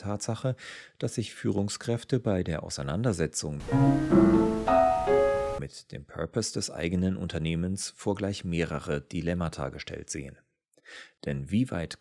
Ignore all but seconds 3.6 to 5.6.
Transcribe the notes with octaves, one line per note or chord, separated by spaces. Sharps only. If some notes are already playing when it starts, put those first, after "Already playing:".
C#3 A#4
D#4
C2 A2 E3 F3
A3
E5 F#5 A#5 D#6
G#4 C#5